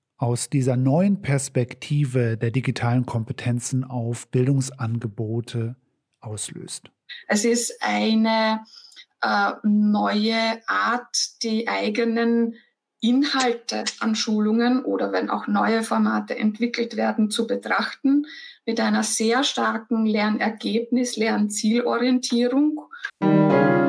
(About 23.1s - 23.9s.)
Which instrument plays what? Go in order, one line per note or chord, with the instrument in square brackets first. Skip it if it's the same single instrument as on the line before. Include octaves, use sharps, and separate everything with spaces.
[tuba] D#3 [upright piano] G3
[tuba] C#3 [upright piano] C#4 F4 G#4